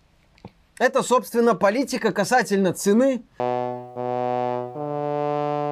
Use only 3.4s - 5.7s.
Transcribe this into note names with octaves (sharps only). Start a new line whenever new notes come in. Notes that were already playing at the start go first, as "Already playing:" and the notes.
Already playing: B2
B2
D3